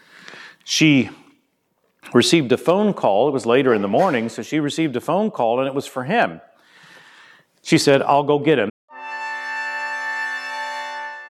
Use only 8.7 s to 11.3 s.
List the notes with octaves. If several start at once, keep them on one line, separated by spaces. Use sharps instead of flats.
C4 F#4 D5 A5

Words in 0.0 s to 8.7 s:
She received a phone call. It was later in the morning, so she received a phone call and it was for him. She said, I'll go get him.